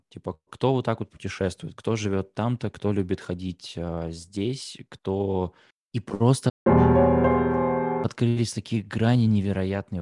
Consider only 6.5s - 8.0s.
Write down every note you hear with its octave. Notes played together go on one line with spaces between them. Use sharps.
E2 B2 G3 C5
C#5
C5